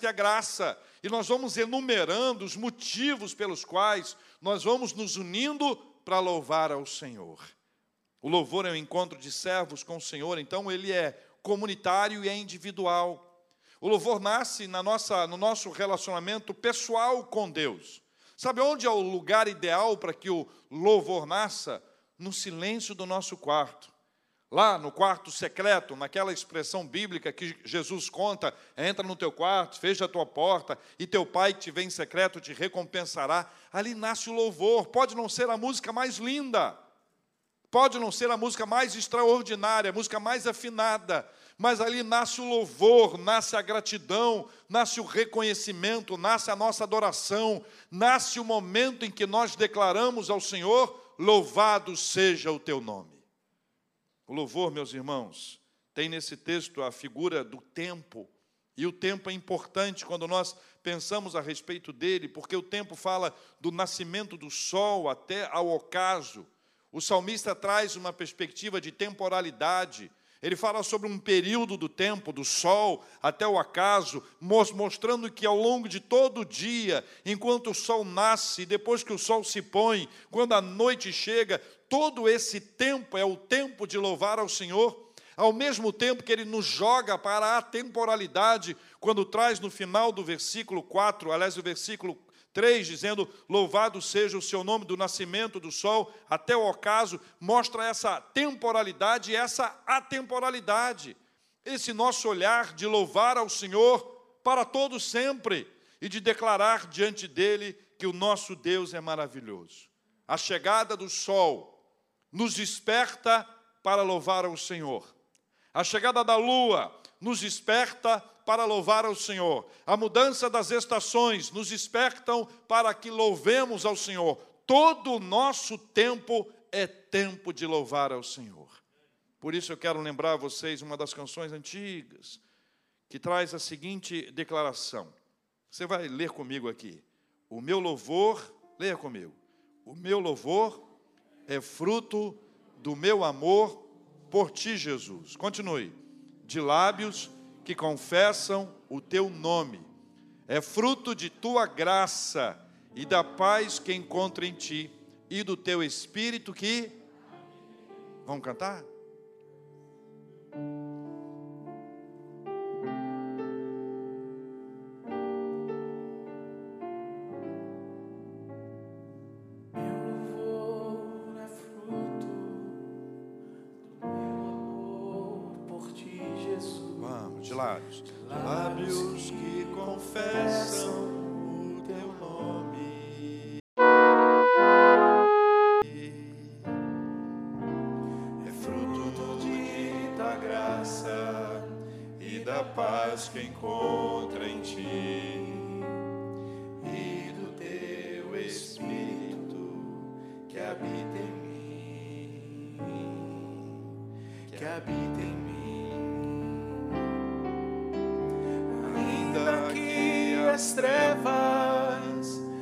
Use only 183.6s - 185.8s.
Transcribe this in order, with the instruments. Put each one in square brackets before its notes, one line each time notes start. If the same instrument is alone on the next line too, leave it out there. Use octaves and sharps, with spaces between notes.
[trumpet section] A#3 D#4 F#4 B4
B4
G#3 B3 F4
G#4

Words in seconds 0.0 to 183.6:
que é graça, e nós vamos enumerando os motivos pelos quais nós vamos nos unindo para louvar ao Senhor. O louvor é um encontro de servos com o Senhor, então ele é comunitário e é individual. O louvor nasce na nossa, no nosso relacionamento pessoal com Deus. Sabe onde é o lugar ideal para que o louvor nasça? No silêncio do nosso quarto. Lá no quarto secreto, naquela expressão bíblica que Jesus conta, entra no teu quarto, fecha a tua porta, e teu pai que te vem em secreto te recompensará. Ali nasce o louvor. Pode não ser a música mais linda, pode não ser a música mais extraordinária, a música mais afinada, mas ali nasce o louvor, nasce a gratidão, nasce o reconhecimento, nasce a nossa adoração, nasce o momento em que nós declaramos ao Senhor: louvado seja o teu nome. O louvor, meus irmãos, tem nesse texto a figura do tempo. E o tempo é importante quando nós pensamos a respeito dele, porque o tempo fala do nascimento do sol até ao ocaso. O salmista traz uma perspectiva de temporalidade. Ele fala sobre um período do tempo, do sol até o acaso, mostrando que ao longo de todo o dia, enquanto o sol nasce, depois que o sol se põe, quando a noite chega, todo esse tempo é o tempo de louvar ao Senhor, ao mesmo tempo que ele nos joga para a temporalidade, quando traz no final do versículo 4, aliás, o versículo 3, dizendo: Louvado seja o seu nome do nascimento do sol até o ocaso, mostra essa temporalidade e essa atemporalidade. Esse nosso olhar de louvar ao Senhor para todo sempre e de declarar diante dele que o nosso Deus é maravilhoso. A chegada do sol nos desperta para louvar ao Senhor. A chegada da lua nos desperta para louvar ao Senhor. A mudança das estações nos despertam para que louvemos ao Senhor. Todo o nosso tempo é tempo de louvar ao Senhor. Por isso eu quero lembrar a vocês uma das canções antigas que traz a seguinte declaração. Você vai ler comigo aqui. O meu louvor, leia comigo. O meu louvor é fruto do meu amor por ti, Jesus. Continue. De lábios que confessam o teu nome. É fruto de tua graça e da paz que encontro em ti e do teu espírito que. Vamos cantar?